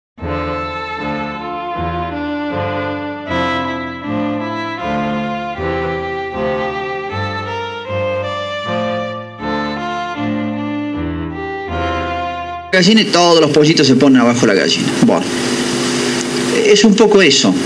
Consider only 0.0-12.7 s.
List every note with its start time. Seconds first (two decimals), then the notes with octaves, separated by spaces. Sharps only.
0.21 E2 D3 F3 A4
0.98 D2 D3 F3
1.37 F4
1.75 E2 E3
2.13 D4
2.51 G2 D3 F3
3.28 F2 C3 F3 E4
3.66 E4
4.04 A2 F3 D4
4.42 E4
4.80 D2 D3 F3 F4
5.58 E2 C3 E3 G4
6.33 D2 C3 F3 G4
7.11 G2 F3 A4
7.48 A#4
7.87 G2 F3 C5
8.26 D5
8.64 A2 F3
9.40 D2 D3 F3 A4
9.79 F4
10.17 A2 F3 D4
10.55 D4
10.94 E2 E3
11.32 G4
11.70 E2 C3 E3 F4